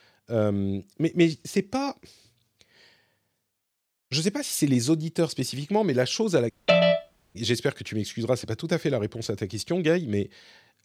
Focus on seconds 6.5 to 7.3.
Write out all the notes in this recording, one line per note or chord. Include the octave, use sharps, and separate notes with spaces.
F3 D5 E5
D5 E5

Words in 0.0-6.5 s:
mais c'est pas je ne sais pas si c'est les auditeurs spécifiquement, mais la chose à la...